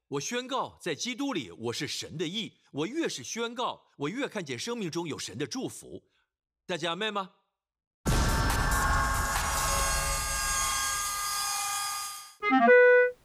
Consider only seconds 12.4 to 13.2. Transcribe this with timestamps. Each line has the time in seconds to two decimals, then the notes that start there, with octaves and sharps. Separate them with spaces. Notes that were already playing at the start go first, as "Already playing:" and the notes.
12.43 G#4
12.51 C4
12.60 A#3
12.68 B4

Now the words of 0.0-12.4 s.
我宣告，在基督里我是神的义。我越是宣告，我越看见生命中有神的祝福。大家明白吗？